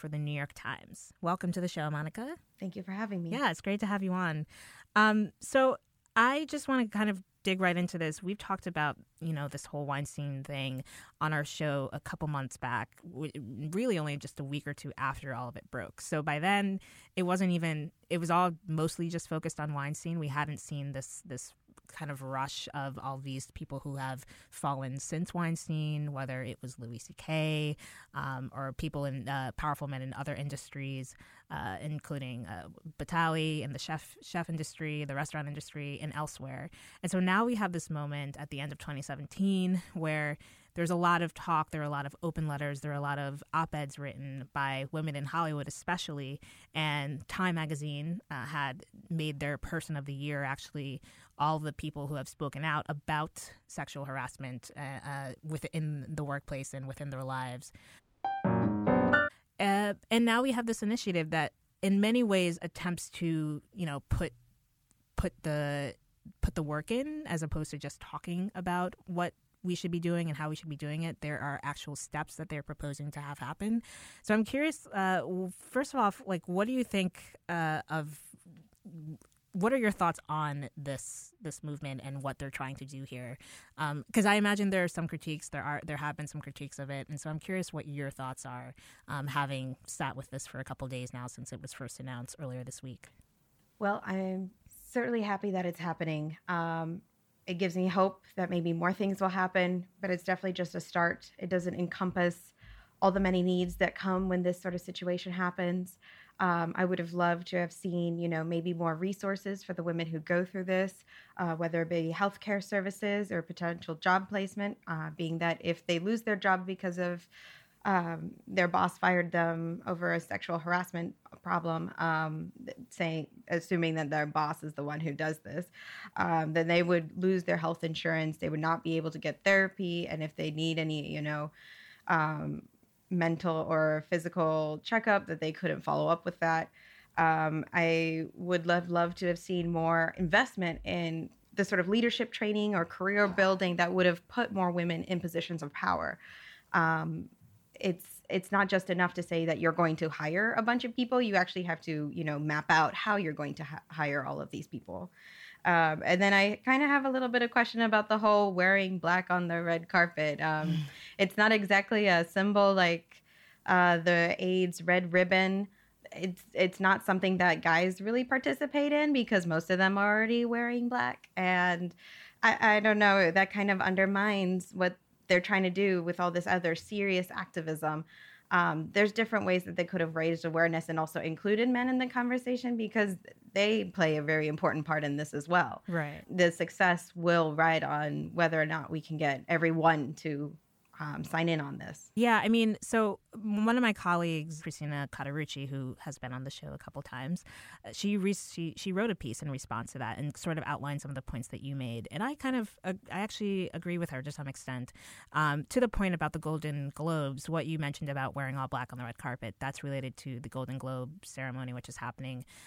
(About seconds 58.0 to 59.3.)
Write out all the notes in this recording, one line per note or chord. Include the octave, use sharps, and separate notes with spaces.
G5
F#2 A#2
G#2
A#1 F#2 B3 C5
D5 D6 F6 F#6 A6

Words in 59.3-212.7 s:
Uh, and now we have this initiative that, in many ways, attempts to, you know, put put the put the work in as opposed to just talking about what we should be doing and how we should be doing it. There are actual steps that they're proposing to have happen. So I'm curious. Uh, first of all, like, what do you think uh, of? What are your thoughts on this this movement and what they're trying to do here? Because um, I imagine there are some critiques. There are there have been some critiques of it, and so I'm curious what your thoughts are, um, having sat with this for a couple days now since it was first announced earlier this week. Well, I'm certainly happy that it's happening. Um, it gives me hope that maybe more things will happen, but it's definitely just a start. It doesn't encompass all the many needs that come when this sort of situation happens. Um, I would have loved to have seen, you know, maybe more resources for the women who go through this, uh, whether it be healthcare services or potential job placement, uh, being that if they lose their job because of um, their boss fired them over a sexual harassment problem, um, saying, assuming that their boss is the one who does this, um, then they would lose their health insurance. They would not be able to get therapy, and if they need any, you know, um, mental or physical checkup, that they couldn't follow up with that. Um, I would love love to have seen more investment in the sort of leadership training or career building that would have put more women in positions of power. Um, it's it's not just enough to say that you're going to hire a bunch of people. You actually have to you know map out how you're going to ha- hire all of these people. Um, and then I kind of have a little bit of question about the whole wearing black on the red carpet. Um, it's not exactly a symbol like uh, the AIDS red ribbon. It's it's not something that guys really participate in because most of them are already wearing black and I, I don't know. That kind of undermines what they're trying to do with all this other serious activism. Um, there's different ways that they could have raised awareness and also included men in the conversation because they play a very important part in this as well. Right. The success will ride on whether or not we can get everyone to um, sign in on this. Yeah, I mean, so one of my colleagues, Christina Cauterucci, who has been on the show a couple times, uh, she re- she she wrote a piece in response to that and sort of outlined some of the points that you made, and I kind of I actually agree with her to some extent. Um, to the point about the Golden Globes, what you mentioned about wearing all black on the red carpet, that's related to the Golden Globe ceremony, which is happening